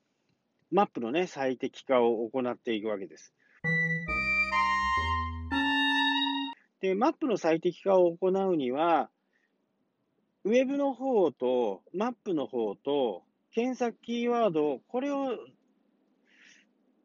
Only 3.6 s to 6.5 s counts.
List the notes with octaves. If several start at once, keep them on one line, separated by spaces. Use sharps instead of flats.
E3 B6
C2 D#5 D7
A#5 C6
E2
C#4 A5 A#5